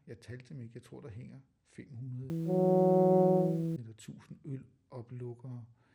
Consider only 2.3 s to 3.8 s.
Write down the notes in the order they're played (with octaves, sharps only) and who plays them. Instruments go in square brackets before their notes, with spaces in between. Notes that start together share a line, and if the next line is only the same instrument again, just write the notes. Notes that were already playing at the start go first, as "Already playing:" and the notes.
Already playing: [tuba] E3
[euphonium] F#3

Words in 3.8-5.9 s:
eller 1000 øloplukkere.